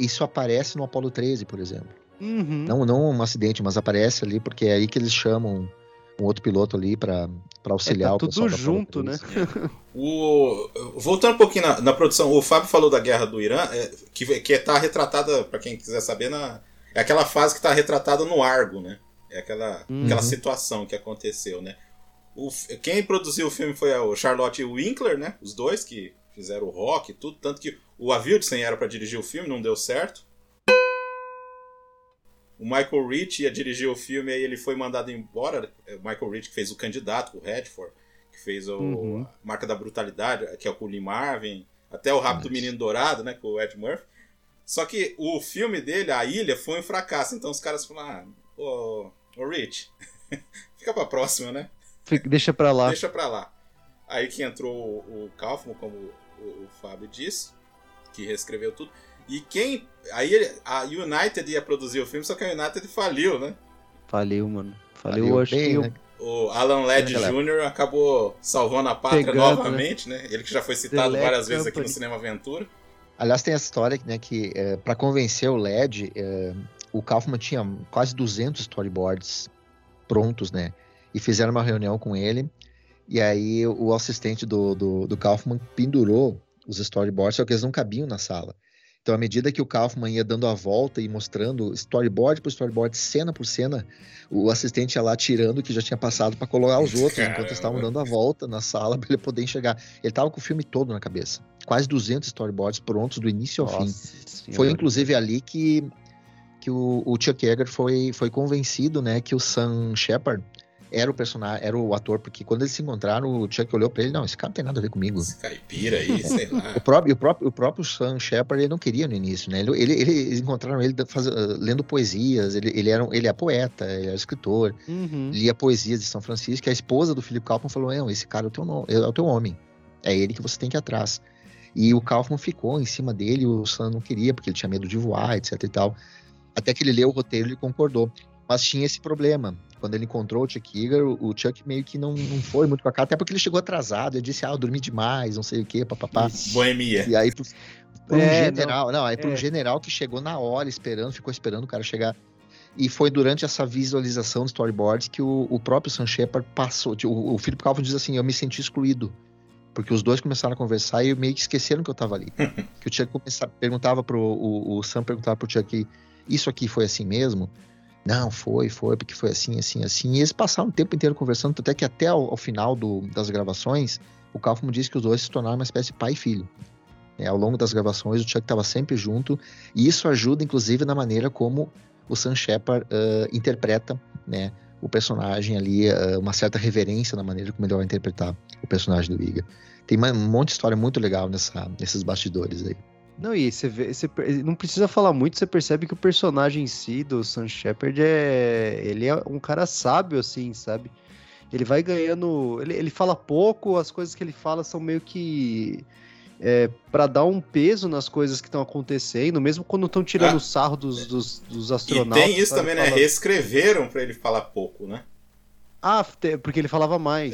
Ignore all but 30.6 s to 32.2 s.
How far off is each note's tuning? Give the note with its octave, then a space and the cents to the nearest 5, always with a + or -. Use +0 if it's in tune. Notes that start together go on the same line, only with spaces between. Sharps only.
B4 +40